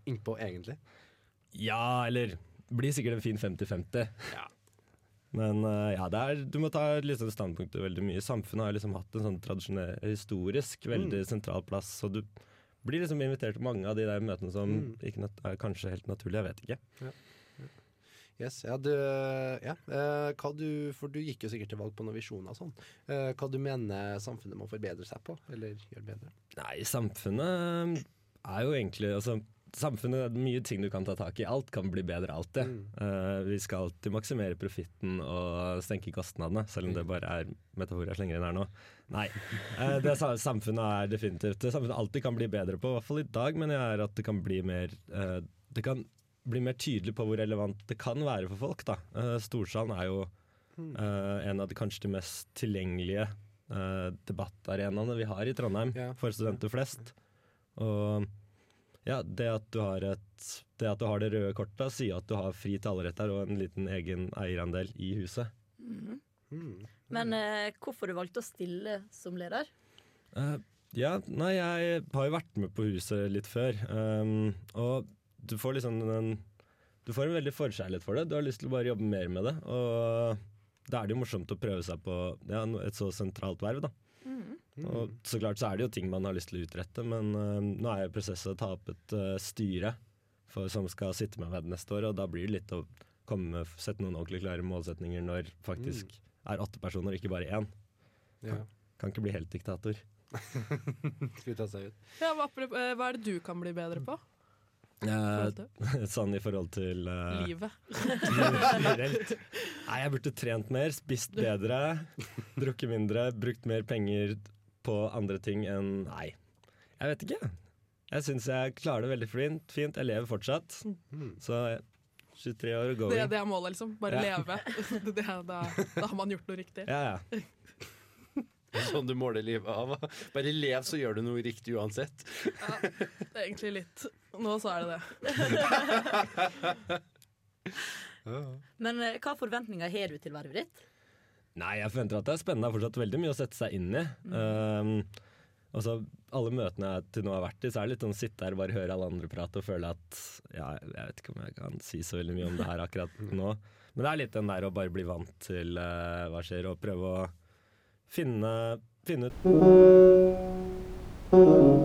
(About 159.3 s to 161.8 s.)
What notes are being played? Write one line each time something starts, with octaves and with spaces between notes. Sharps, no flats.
F#3
D#3
F#3
F#3
D#3
C#3